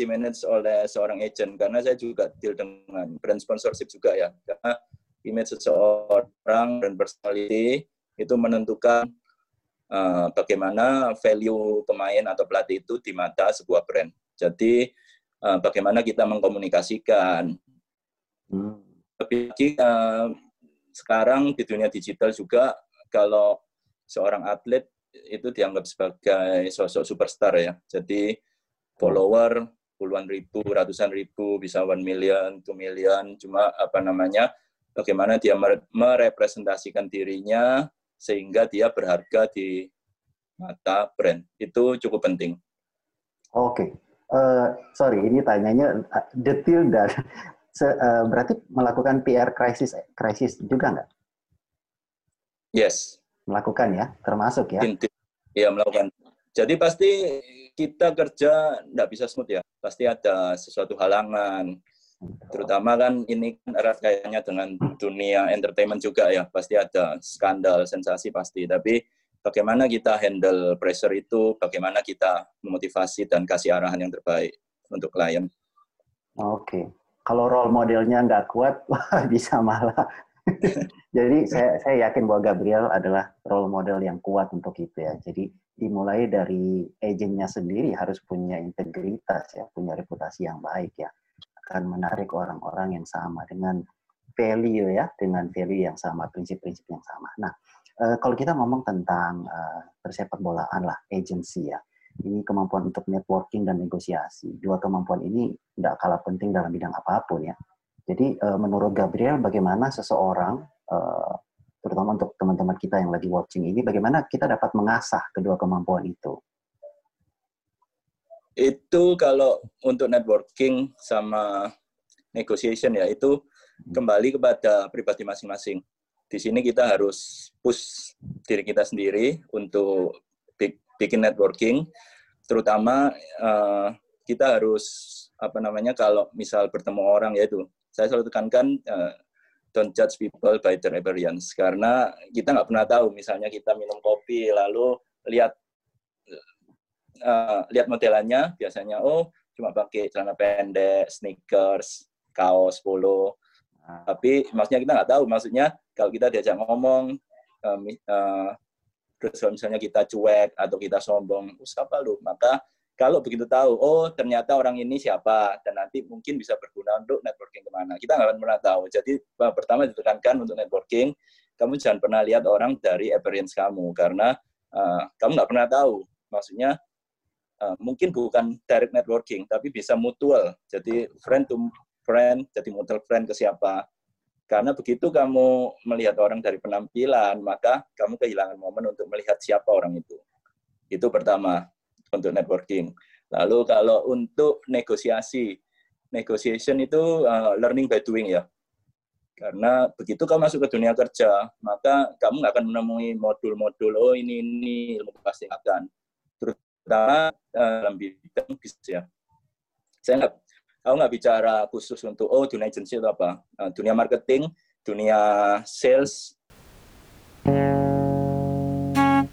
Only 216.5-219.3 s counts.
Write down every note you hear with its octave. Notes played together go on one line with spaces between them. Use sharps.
F#1 C#3
C#4